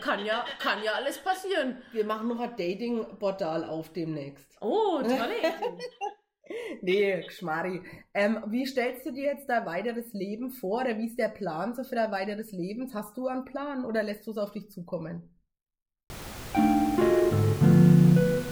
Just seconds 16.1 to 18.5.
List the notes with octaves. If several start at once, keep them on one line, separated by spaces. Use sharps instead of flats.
A3 D4 D#4 F5 G5
F4 F#4 G#4 A4 D#5
D2 G#2 A4
D3 F3 A3 B3 F4
B4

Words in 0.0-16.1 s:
Kann ja, kann ja alles passieren. Wir machen noch ein Dating-Portal auf demnächst. Oh, tolle nee, Schmari. Ähm, wie stellst du dir jetzt dein weiteres Leben vor? Oder wie ist der Plan so für dein weiteres Leben? Hast du einen Plan oder lässt du es auf dich zukommen?